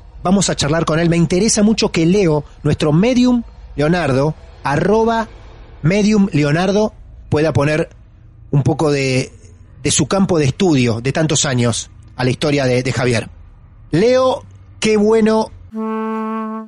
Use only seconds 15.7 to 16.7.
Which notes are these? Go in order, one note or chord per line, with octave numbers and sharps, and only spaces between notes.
A3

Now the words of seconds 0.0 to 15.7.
Vamos a charlar con él. Me interesa mucho que Leo, nuestro medium Leonardo, arroba medium Leonardo, pueda poner un poco de, de su campo de estudio de tantos años a la historia de, de Javier. Leo, qué bueno